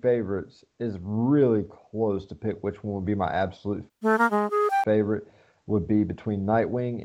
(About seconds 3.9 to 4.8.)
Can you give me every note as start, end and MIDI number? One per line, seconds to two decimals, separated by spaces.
4.02 4.16 57
4.18 4.29 58
4.31 4.49 56
4.50 4.68 68
4.70 4.81 79